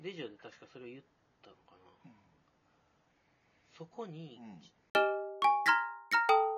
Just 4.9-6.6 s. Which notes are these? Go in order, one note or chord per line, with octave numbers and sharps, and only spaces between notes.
G4 D#5 G#5 F6 E7 G7
G#5 C#6
A#5 C6 F6 G#6 A#6 B6
A#5 F6 A#6 C#7
A4 G5 A5 D#6